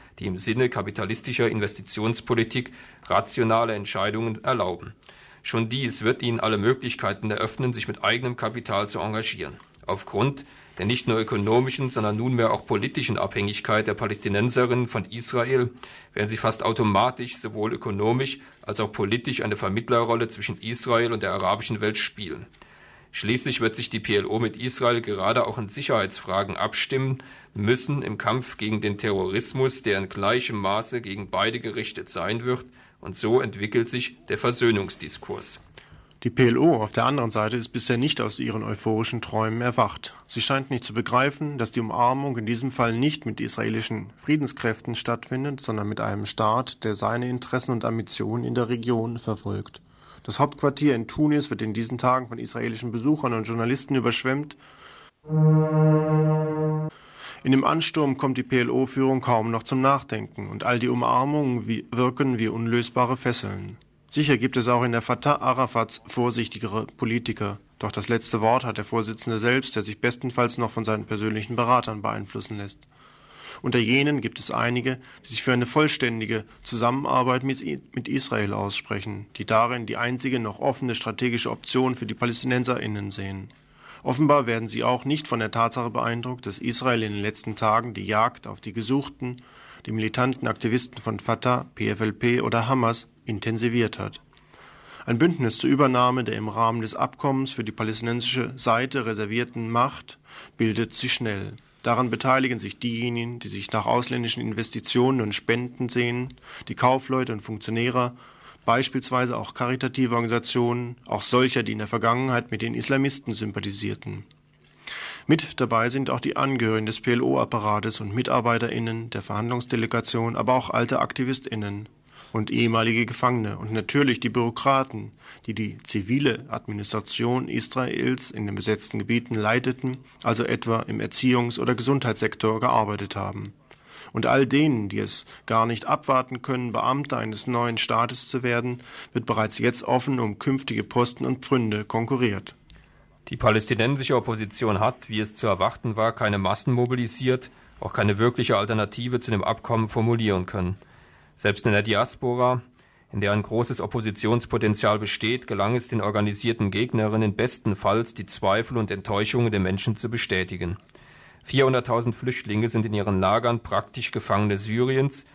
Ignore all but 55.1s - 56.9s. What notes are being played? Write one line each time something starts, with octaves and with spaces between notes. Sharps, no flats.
D#3